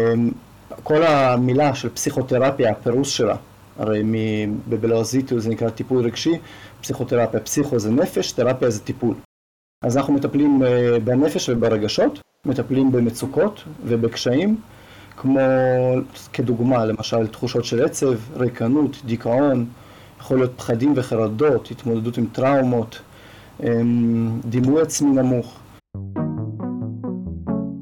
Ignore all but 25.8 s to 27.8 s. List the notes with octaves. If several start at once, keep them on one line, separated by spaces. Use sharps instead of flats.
G2
D#3 F#3 A#3 D#4
A2
F#3 B3
A2
F#3 B3
E2
C#3 F#3 A3 C#4